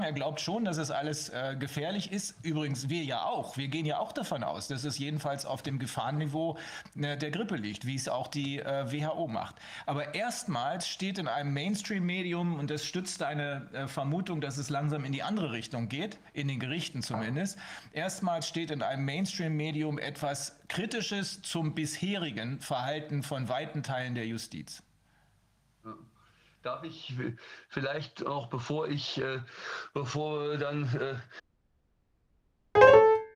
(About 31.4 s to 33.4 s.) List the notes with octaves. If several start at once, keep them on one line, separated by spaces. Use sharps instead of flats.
G#4
C5
C#5
A4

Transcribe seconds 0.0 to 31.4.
Er glaubt schon, dass es alles äh, gefährlich ist. Übrigens, wir ja auch. Wir gehen ja auch davon aus, dass es jedenfalls auf dem Gefahrenniveau äh, der Grippe liegt, wie es auch die äh, WHO macht. Aber erstmals steht in einem Mainstream-Medium, und das stützt eine äh, Vermutung, dass es langsam in die andere Richtung geht, in den Gerichten zumindest, erstmals steht in einem Mainstream-Medium etwas Kritisches zum bisherigen Verhalten von weiten Teilen der Justiz. Darf ich vielleicht auch, bevor ich, äh, bevor dann, äh,